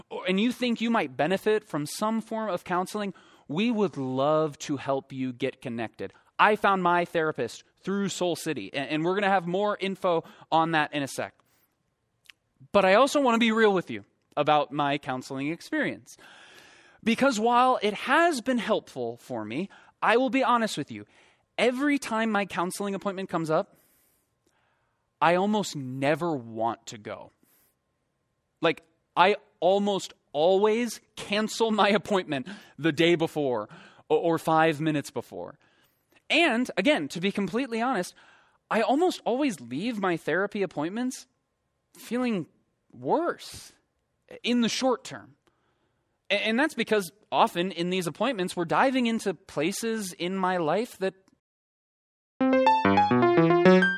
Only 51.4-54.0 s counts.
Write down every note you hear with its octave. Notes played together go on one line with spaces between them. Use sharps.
C4
C5
A5
G2
G#5
B2
F4
E3
F4
F#3
G6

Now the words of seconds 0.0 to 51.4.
and you think you might benefit from some form of counseling, we would love to help you get connected. I found my therapist through Soul City, and we're going to have more info on that in a sec. But I also want to be real with you about my counseling experience. Because while it has been helpful for me, I will be honest with you. Every time my counseling appointment comes up, I almost never want to go. Like, I almost always cancel my appointment the day before or five minutes before. And again, to be completely honest, I almost always leave my therapy appointments feeling worse in the short term. And that's because often in these appointments, we're diving into places in my life that